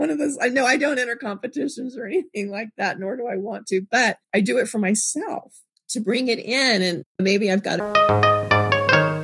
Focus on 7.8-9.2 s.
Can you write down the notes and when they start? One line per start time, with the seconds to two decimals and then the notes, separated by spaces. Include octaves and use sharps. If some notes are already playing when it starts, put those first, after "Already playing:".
Already playing: G#3
7.95 D#5
8.09 G#2
8.23 D#5
8.51 G#2 D5
8.72 C#5
8.89 C5
8.92 D#3 C#5